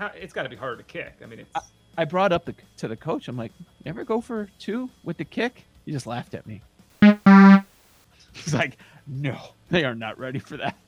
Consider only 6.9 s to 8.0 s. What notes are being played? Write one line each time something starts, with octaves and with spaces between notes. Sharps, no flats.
G#3
G3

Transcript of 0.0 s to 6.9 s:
It's got to be harder to kick. I mean, it's. I brought up the, to the coach. I'm like, "You ever go for two with the kick?" He just laughed at me.